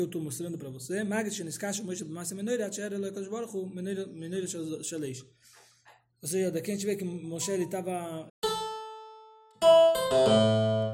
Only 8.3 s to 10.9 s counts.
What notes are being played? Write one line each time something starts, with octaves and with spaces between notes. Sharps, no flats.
A4
E4
C5
C3
A2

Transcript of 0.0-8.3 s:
eu estou mostrando para você, magit sheniskash moishe b'masa menoira, tchera loikash baruchu, menoira shalish. Ou seja, daqui a gente vê que Moshe estava